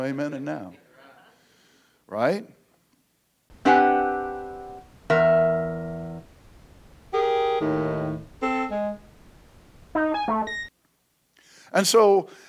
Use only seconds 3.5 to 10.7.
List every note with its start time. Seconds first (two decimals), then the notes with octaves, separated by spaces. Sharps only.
3.65 C4 D4 G4 B4 F#5 G#5
5.10 E2 A#4 E5
7.13 G4 G#4 A#4
7.60 D#2 A2 D#3
8.42 C4 A4
8.71 G#3
9.95 D#4
10.14 G#5
10.28 A3
10.47 A#6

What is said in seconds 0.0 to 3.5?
Amen. And now. Right?